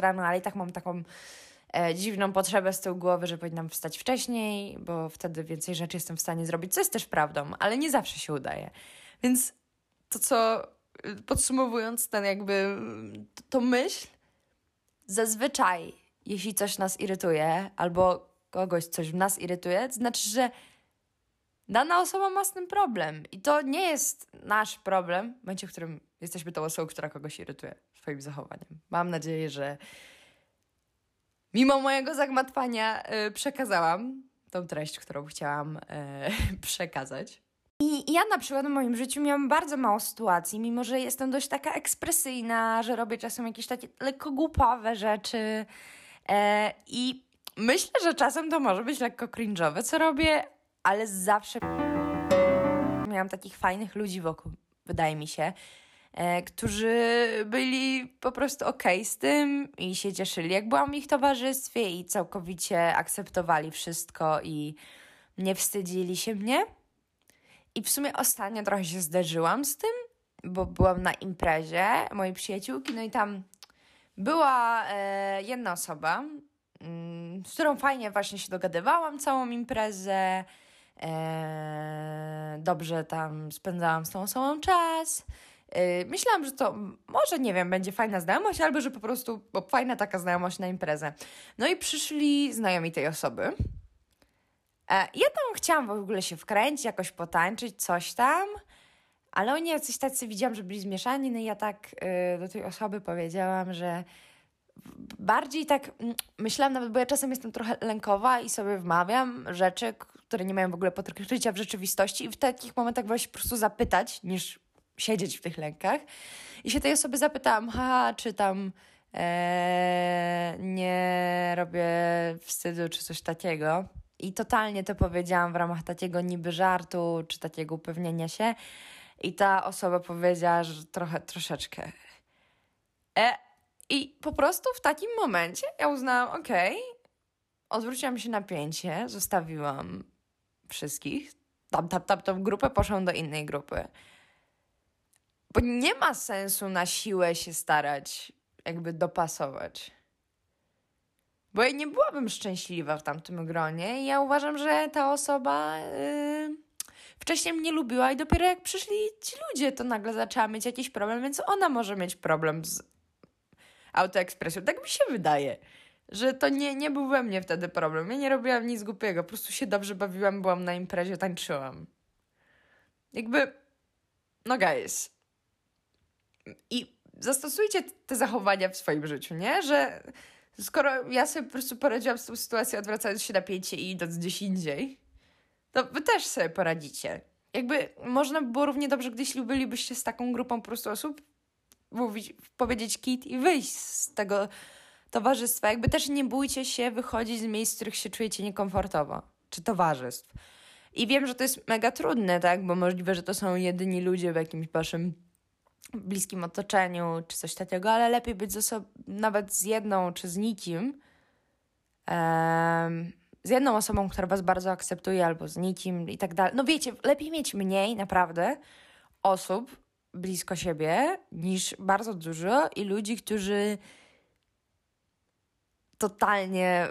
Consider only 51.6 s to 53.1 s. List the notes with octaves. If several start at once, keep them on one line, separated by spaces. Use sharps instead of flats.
E2
D4
E2
E2
F#3 G3
C3
D4
C3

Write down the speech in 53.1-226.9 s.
miałam takich fajnych ludzi wokół, wydaje mi się. e, którzy byli po prostu okej okay z tym i się cieszyli, jak byłam w ich towarzystwie i całkowicie akceptowali wszystko i nie wstydzili się mnie. I w sumie ostatnio trochę się zderzyłam z tym, bo byłam na imprezie mojej przyjaciółki, no i tam była e, jedna osoba, mm, z którą fajnie właśnie się dogadywałam całą imprezę. E, dobrze tam spędzałam z tą osobą czas. E, myślałam, że to może, nie wiem, będzie fajna znajomość, albo że po prostu bo fajna taka znajomość na imprezę. No i przyszli znajomi tej osoby. E, ja tam chciałam w ogóle się wkręcić, jakoś potańczyć, coś tam. Ale oni jacyś tacy widziałam, że byli zmieszani, no i ja tak y, do tej osoby powiedziałam, że bardziej tak mm, myślałam nawet, bo ja czasem jestem trochę lękowa i sobie wmawiam rzeczy, które nie mają w ogóle podkrycia w rzeczywistości i w takich momentach wolę się po prostu zapytać, niż siedzieć w tych lękach. I się tej osoby zapytałam, ha, czy tam e, nie robię wstydu, czy coś takiego. I totalnie to powiedziałam w ramach takiego niby żartu, czy takiego upewnienia się. I ta osoba powiedziała, że trochę, troszeczkę. E, I po prostu w takim momencie ja uznałam, okej, okay, odwróciłam się na pięcie, zostawiłam wszystkich, tam, tam, tam, tą grupę, poszłam do innej grupy. Bo nie ma sensu na siłę się starać, jakby dopasować. Bo ja nie byłabym szczęśliwa w tamtym gronie i ja uważam, że ta osoba. Yy wcześniej mnie lubiła i dopiero jak przyszli ci ludzie, to nagle zaczęła mieć jakiś problem, więc ona może mieć problem z autoekspresją. Tak mi się wydaje, że to nie, nie był we mnie wtedy problem. Ja nie robiłam nic głupiego, po prostu się dobrze bawiłam, byłam na imprezie, tańczyłam. Jakby, no guys. I zastosujcie te zachowania w swoim życiu, nie? Że skoro ja sobie po prostu poradziłam z tą sytuacją, odwracając się na pięcie i idąc gdzieś indziej, to wy też sobie poradzicie. Jakby można by było równie dobrze, gdyś bylibyście z taką grupą po prostu osób, mówić, powiedzieć kit i wyjść z tego towarzystwa. Jakby też nie bójcie się wychodzić z miejsc, w których się czujecie niekomfortowo, czy towarzystw. I wiem, że to jest mega trudne, tak, bo możliwe, że to są jedyni ludzie w jakimś waszym bliskim otoczeniu, czy coś takiego, ale lepiej być z osobą, nawet z jedną, czy z nikim, um, z jedną osobą, która was bardzo akceptuje, albo z nikim i tak dalej. No wiecie, lepiej mieć mniej naprawdę osób blisko siebie niż bardzo dużo i ludzi, którzy totalnie